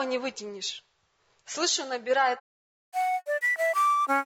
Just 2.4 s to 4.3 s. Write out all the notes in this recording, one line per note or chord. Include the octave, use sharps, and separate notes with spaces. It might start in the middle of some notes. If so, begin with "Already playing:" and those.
F#5
D5
B6
E5
D6
C#4